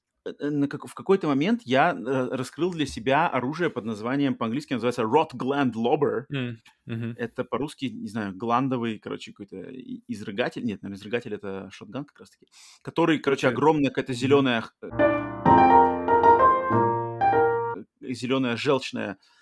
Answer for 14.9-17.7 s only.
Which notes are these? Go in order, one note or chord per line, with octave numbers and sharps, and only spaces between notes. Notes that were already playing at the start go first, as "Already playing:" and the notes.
Already playing: C2 A#2
D4 D5
F2 F3 C4 A#5
G5
A#4 A#5
A#4 A#5
A#4 A#5
C5 C6
A#2 A#3
G5
A#4 A#5